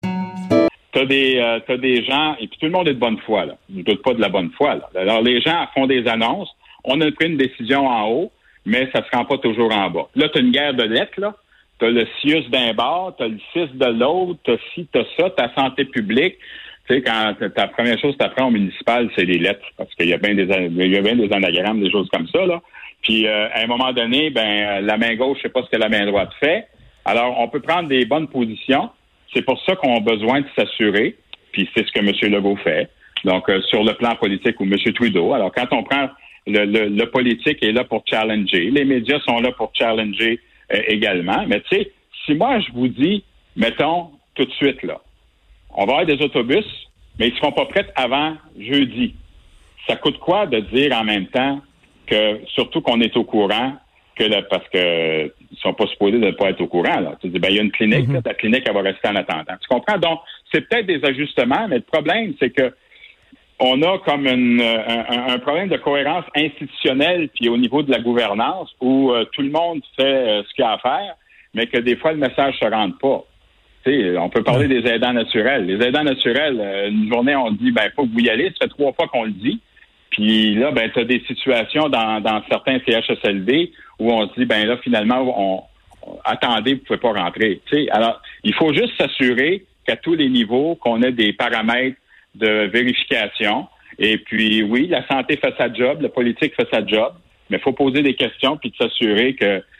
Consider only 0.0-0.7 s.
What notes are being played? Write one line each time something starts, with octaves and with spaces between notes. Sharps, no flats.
F#3
B3 E4 A4 D5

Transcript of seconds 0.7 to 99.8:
T'as des euh, t'as des gens, et puis tout le monde est de bonne foi, là. Je doute pas de la bonne foi. Là. Alors les gens font des annonces, on a pris une décision en haut, mais ça se rend pas toujours en bas. Là, tu as une guerre de lettres, là. Tu as le CIUS d'un bord, tu as le CIS de l'autre, tu as ci, tu as ça, ta santé publique. Tu sais, quand ta première chose que tu apprends au municipal, c'est les lettres, parce qu'il y a bien des il y a bien des anagrammes, des choses comme ça, là. Puis euh, à un moment donné, ben la main gauche, je pas ce que la main droite fait. Alors, on peut prendre des bonnes positions. C'est pour ça qu'on a besoin de s'assurer, puis c'est ce que M. Legault fait. Donc, euh, sur le plan politique ou M. Trudeau. Alors, quand on prend le, le, le politique est là pour challenger, les médias sont là pour challenger euh, également. Mais tu sais, si moi je vous dis, mettons tout de suite là, on va avoir des autobus, mais ils seront pas prêts avant jeudi. Ça coûte quoi de dire en même temps que, surtout qu'on est au courant, que parce que ils sont pas supposés de ne pas être au courant. Là. Tu dis, ben, il y a une clinique, là, la clinique, elle va rester en attendant. Tu comprends? Donc, c'est peut-être des ajustements, mais le problème, c'est que on a comme une, un, un, problème de cohérence institutionnelle puis au niveau de la gouvernance où euh, tout le monde fait euh, ce qu'il a à faire, mais que des fois le message se rende pas. Sais, on peut parler des aidants naturels. Les aidants naturels, euh, une journée on dit ben faut que vous y allez, ça fait trois fois qu'on le dit. Puis là, ben, tu as des situations dans, dans certains CHSLD où on se dit ben là, finalement, on, on attendez, vous pouvez pas rentrer. sais, alors, il faut juste s'assurer qu'à tous les niveaux, qu'on ait des paramètres de vérification. Et puis, oui, la santé fait sa job, la politique fait sa job, mais il faut poser des questions puis de s'assurer qu'il